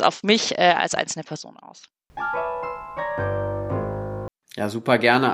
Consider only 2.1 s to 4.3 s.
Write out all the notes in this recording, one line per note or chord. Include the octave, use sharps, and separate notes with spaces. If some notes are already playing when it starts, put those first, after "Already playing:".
G#5 A5 D6 F6
B4 C#5 E5
C6 E6
C#5 D5 A#5 G#6 A#6
G1 G6 D7
G#1 G#3